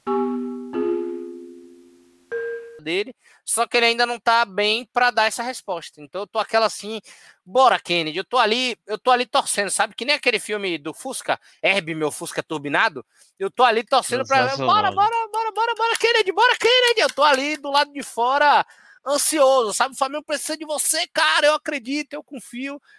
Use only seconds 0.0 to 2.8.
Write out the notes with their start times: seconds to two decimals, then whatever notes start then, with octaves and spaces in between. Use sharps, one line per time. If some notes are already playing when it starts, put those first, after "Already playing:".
0.07 B3 G4 G#5 C#6
0.73 C4 F4 G#4
2.32 A#4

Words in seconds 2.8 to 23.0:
dele, só que ele ainda não tá bem para dar essa resposta. Então eu tô aquela assim, bora Kennedy, eu tô ali, eu tô ali torcendo, sabe? Que nem aquele filme do Fusca, Herb, meu Fusca turbinado. Eu tô ali torcendo para bora, bora, bora, bora, bora Kennedy, bora Kennedy. Eu tô ali do lado de fora ansioso, sabe? O Flamengo precisa de você, cara, eu acredito, eu confio